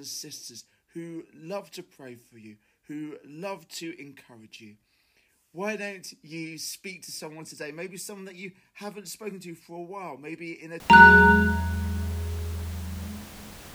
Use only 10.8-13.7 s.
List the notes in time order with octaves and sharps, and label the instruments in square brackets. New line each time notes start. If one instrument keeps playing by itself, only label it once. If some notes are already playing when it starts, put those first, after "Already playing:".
[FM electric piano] E2 F#3 G#3 [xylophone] A#5 F#6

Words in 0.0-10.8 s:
and sisters who love to pray for you, who love to encourage you. Why don't you speak to someone today? Maybe someone that you haven't spoken to for a while, maybe in a